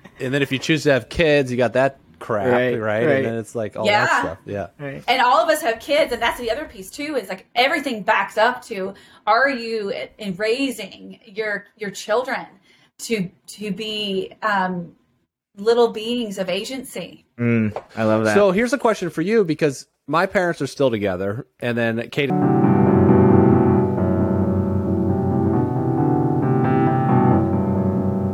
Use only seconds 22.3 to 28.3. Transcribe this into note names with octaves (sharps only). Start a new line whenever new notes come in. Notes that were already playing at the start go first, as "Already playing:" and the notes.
Already playing: D3 F#3
A2 C3
G2 B2
F#2 A2
G2 B2
A2 C3
G2 B2
G2 B2
F#2 A2
G2
F#2
F#2 A2
A2 C3
A2 C3
C3
B2 D3
C3 E3
B2 D3
A2 C3
C3 E3
A2 C3
G2 B2
F#2 A2
G2
F#2
G2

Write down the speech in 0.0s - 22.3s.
and then if you choose to have kids, you got that crap, right? right? right. And then it's like all yeah. that stuff. Yeah. Right. And all of us have kids, and that's the other piece too. Is like everything backs up to: Are you in raising your your children to to be um, little beings of agency? Mm, I love that. So here's a question for you because my parents are still together, and then Kate